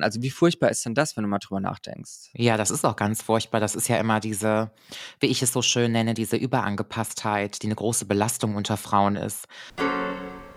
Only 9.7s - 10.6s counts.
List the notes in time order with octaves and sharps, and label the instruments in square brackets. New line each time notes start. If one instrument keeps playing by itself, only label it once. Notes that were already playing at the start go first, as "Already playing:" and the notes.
[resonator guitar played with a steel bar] F#3 A#3 C#4 A4 C5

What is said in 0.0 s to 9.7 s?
Also wie furchtbar ist denn das, wenn du mal drüber nachdenkst? Ja, das ist auch ganz furchtbar. Das ist ja immer diese, wie ich es so schön nenne, diese Überangepasstheit, die eine große Belastung unter Frauen ist.